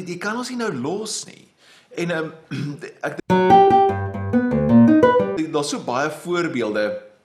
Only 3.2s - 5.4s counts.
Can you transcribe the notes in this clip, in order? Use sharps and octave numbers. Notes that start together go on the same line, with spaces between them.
F#3
G4
G4
G2
G2
B3
D2
A#2
D#4
B4
G3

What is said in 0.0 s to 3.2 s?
jy kan ons nie nou los nie. En um, ek